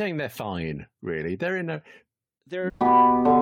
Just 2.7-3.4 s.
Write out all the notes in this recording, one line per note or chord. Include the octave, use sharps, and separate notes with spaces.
B2 B3 G4
D3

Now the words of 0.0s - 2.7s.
saying they're fine, really? They're in a they're